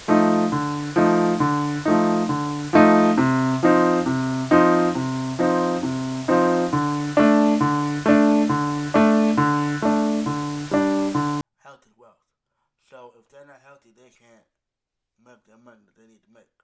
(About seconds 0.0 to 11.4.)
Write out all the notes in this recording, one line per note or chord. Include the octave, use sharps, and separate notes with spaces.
F3 A3 D#4
D3
F3 A3 D#4
D3
F3 A3 D#4
D3
F3 A3 D#4
C3
F3 C4 D#4
C3
F3 C4 D#4
C3
F3 C4 D#4
C3
F3 C4 D#4
D3
A3 D4
D3
A3 D4
D3
A3 D4
D3
A3 D4
D3
G3 D4
D3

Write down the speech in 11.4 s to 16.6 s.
health is wealth. So if they're not healthy, they can't make the money that they need to make.